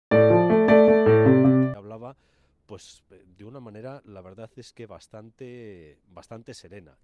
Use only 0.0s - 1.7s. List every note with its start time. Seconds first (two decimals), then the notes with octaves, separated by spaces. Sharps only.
0.11 A2 D5
0.30 F3
0.50 A3
0.68 A3 D5
0.88 A3
1.06 A2
1.25 C3
1.44 C3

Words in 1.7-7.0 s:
hablaba, pues de una manera, la verdad es que bastante, bastante serena.